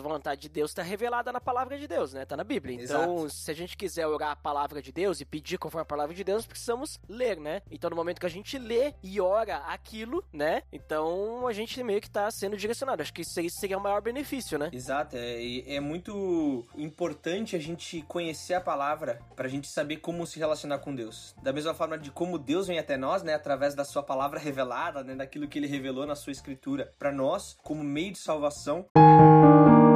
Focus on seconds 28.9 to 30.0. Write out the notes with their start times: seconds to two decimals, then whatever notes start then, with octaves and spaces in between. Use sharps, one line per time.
28.95 D#3 G#5
29.19 D#3
29.42 D4
29.66 A#3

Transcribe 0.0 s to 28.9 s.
A vontade de Deus está revelada na palavra de Deus, né? Tá na Bíblia. Então, Exato. se a gente quiser orar a palavra de Deus e pedir conforme a palavra de Deus, precisamos ler, né? Então, no momento que a gente lê e ora aquilo, né? Então, a gente meio que tá sendo direcionado. Acho que isso seria o maior benefício, né? Exato. É, é muito importante a gente conhecer a palavra pra gente saber como se relacionar com Deus. Da mesma forma de como Deus vem até nós, né? Através da sua palavra revelada, né? Daquilo que ele revelou na sua escritura para nós, como meio de salvação.